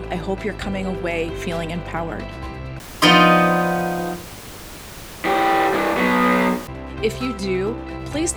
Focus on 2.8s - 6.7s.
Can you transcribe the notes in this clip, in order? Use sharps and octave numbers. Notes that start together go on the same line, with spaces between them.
F3 B3 D#4 D5 D#5 C6
E3 G4
G2 E3
F#3 B3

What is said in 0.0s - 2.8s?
I hope you're coming away feeling empowered.